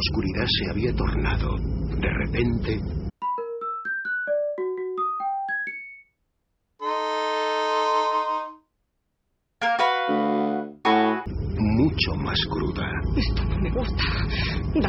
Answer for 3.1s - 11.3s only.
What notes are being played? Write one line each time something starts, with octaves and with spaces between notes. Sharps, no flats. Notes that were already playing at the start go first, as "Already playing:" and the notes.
B5
A#4
E6
G6
F#6
D5
F#4
F#4
D#6
G5
G#6
C#7
D#4 A4 C6
A#3 A#4
F#4 B4 F5
D2
A2 F#4 G#4 B4